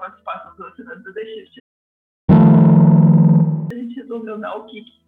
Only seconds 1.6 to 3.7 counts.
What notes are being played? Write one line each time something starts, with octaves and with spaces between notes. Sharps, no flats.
D#3 F3 G3 A3